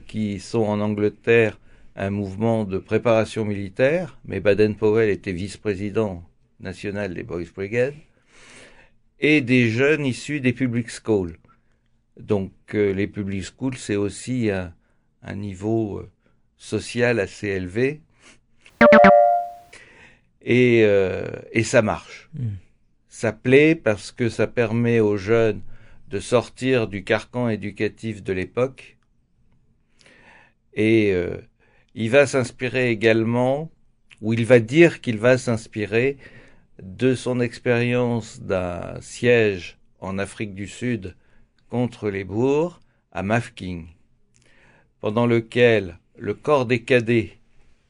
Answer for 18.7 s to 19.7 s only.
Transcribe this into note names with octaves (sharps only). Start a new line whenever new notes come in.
A#3 D5
A3
F5
G3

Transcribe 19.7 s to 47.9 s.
et, euh, et ça marche. Mm. Ça plaît parce que ça permet aux jeunes de sortir du carcan éducatif de l'époque, et euh, il va s'inspirer également, ou il va dire qu'il va s'inspirer de son expérience d'un siège en Afrique du Sud contre les bourgs à Mafking, pendant lequel le corps des cadets